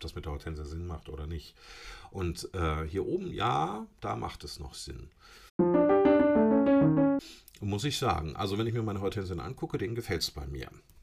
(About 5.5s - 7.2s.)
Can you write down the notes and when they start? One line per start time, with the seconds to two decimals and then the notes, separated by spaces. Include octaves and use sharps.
5.59 F3
5.74 D4
5.89 G4
6.05 D4
6.20 D4
6.35 A3
6.51 C#4
6.66 C#4
6.81 D#3
6.97 C#4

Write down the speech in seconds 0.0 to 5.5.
das mit der Hortense Sinn macht oder nicht. Und äh, hier oben, ja, da macht es noch Sinn.